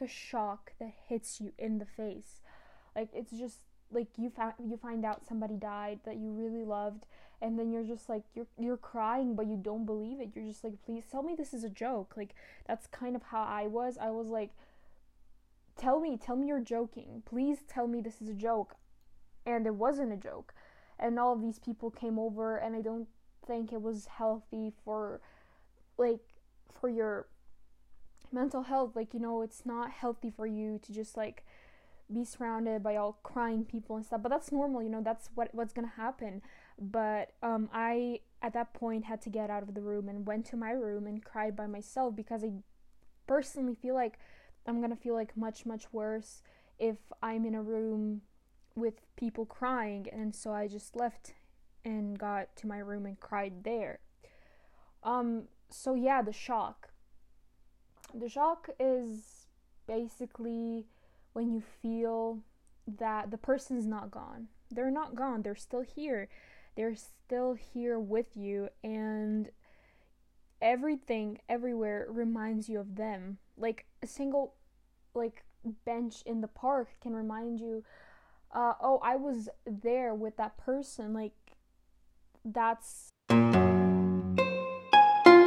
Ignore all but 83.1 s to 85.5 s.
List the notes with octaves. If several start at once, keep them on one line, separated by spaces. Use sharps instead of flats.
A#2
F#2
C5
G#5
F4